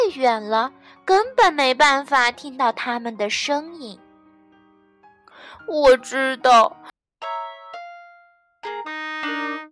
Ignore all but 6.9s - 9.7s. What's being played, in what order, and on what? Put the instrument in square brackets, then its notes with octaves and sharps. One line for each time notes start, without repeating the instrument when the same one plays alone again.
[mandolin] C#5 E5 A#5
F5
A#3 G#4 A#5
[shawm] D#4 [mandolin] D#6
[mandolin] D4 A#4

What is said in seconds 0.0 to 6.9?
远了，根本没办法听到他们的声音。我知道，